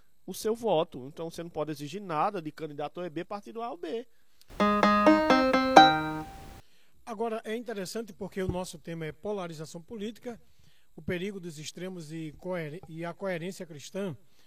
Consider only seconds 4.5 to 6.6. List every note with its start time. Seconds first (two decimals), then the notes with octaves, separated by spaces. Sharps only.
4.60 G#3
4.83 G#3
5.06 D#4
5.30 C4
5.53 C4
5.76 D#3 G5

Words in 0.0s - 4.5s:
o seu voto. Então você não pode exigir nada de candidato A B, partido A ou B.